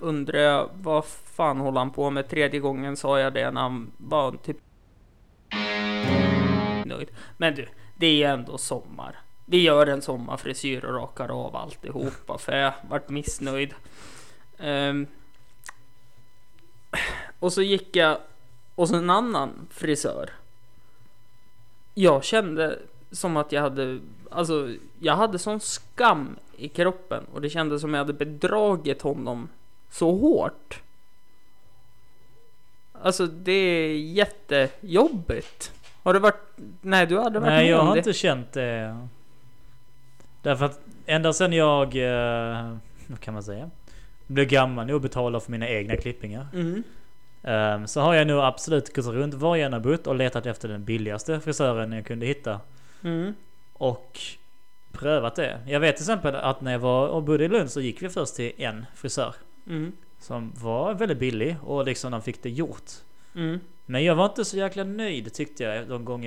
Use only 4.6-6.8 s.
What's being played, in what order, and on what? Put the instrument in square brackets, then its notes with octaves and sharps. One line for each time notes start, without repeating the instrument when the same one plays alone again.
[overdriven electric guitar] G#2 G#3
[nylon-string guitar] F#2 C3